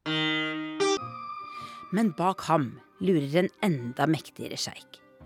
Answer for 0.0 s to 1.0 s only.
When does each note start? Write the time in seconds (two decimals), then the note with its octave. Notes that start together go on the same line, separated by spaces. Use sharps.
0.06 D#3
0.80 G4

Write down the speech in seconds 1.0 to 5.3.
Men bak ham lurer en enda mektigere sjeik.